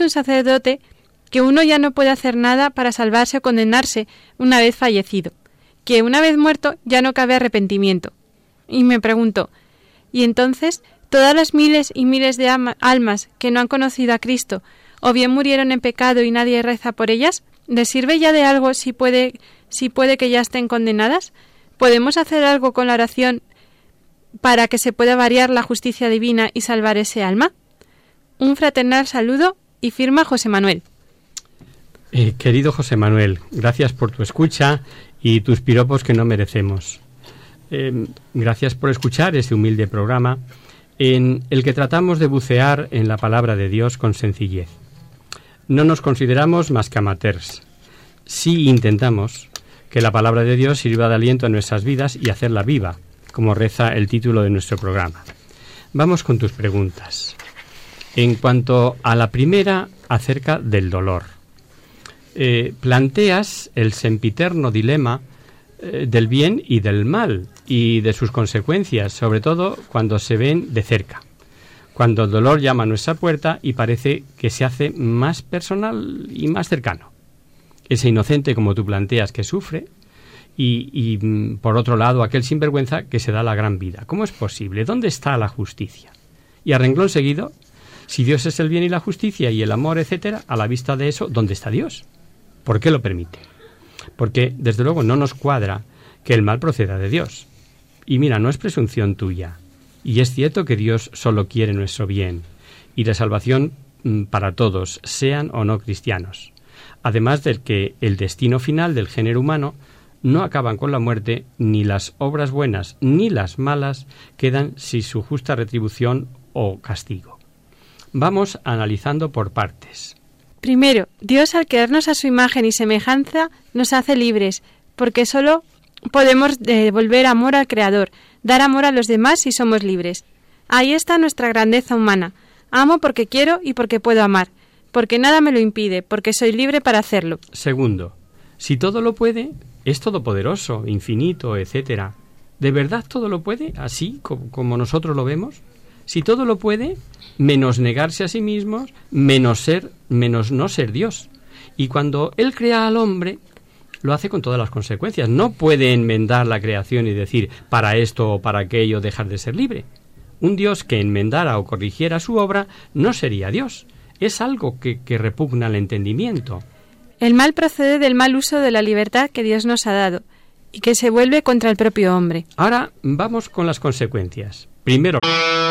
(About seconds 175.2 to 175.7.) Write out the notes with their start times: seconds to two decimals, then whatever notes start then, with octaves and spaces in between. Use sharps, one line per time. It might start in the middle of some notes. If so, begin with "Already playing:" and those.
175.23 E3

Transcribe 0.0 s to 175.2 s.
un sacerdote que uno ya no puede hacer nada para salvarse o condenarse una vez fallecido, que una vez muerto ya no cabe arrepentimiento. Y me pregunto, ¿y entonces todas las miles y miles de almas que no han conocido a Cristo o bien murieron en pecado y nadie reza por ellas? ¿Les sirve ya de algo si puede, si puede que ya estén condenadas? ¿Podemos hacer algo con la oración para que se pueda variar la justicia divina y salvar ese alma? Un fraternal saludo y firma José Manuel. Eh, querido José Manuel, gracias por tu escucha y tus piropos que no merecemos. Eh, gracias por escuchar este humilde programa en el que tratamos de bucear en la palabra de Dios con sencillez. No nos consideramos más que amateurs. Sí intentamos que la palabra de Dios sirva de aliento a nuestras vidas y hacerla viva, como reza el título de nuestro programa. Vamos con tus preguntas. En cuanto a la primera, acerca del dolor. Eh, planteas el sempiterno dilema eh, del bien y del mal y de sus consecuencias, sobre todo cuando se ven de cerca cuando el dolor llama a nuestra puerta y parece que se hace más personal y más cercano. Ese inocente, como tú planteas, que sufre, y, mm, por otro lado aquel sinvergüenza que se da la gran vida. ¿Cómo es posible? ¿Dónde está la justicia? Y a renglón seguido, si Dios es el bien y la justicia y el amor, etcétera, a la vista de eso, ¿dónde está Dios? ¿Por qué lo permite? Porque, desde luego, no nos cuadra que el mal proceda de Dios. Y mira, no es presunción tuya, y es cierto que Dios solo quiere nuestro bien y la salvación mm, para todos, sean o no cristianos. Además del que el destino final del género humano no acaban con la muerte, ni las obras buenas ni las malas quedan sin su justa retribución o castigo. Vamos analizando por partes. Primero, Dios al crearnos a su imagen y semejanza nos hace libres, porque solo podemos devolver amor al Creador, dar amor a los demás si somos libres. Ahí está nuestra grandeza humana. Amo porque quiero y porque puedo amar, porque nada me lo impide, porque soy libre para hacerlo. Segundo, si todo lo puede, es todopoderoso, infinito, etcétera. ¿De verdad todo lo puede, así como, nosotros lo vemos? Si todo lo puede, menos negarse a sí mismos, menos ser, menos no ser Dios. Y cuando Él crea al hombre, lo hace con todas las consecuencias. No puede enmendar la creación y decir para esto o para aquello dejar de ser libre. Un Dios que enmendara o corrigiera su obra no sería Dios. Es algo que, que repugna el entendimiento. El mal procede del mal uso de la libertad que Dios nos ha dado y que se vuelve contra el propio hombre. Ahora vamos con las consecuencias. Primero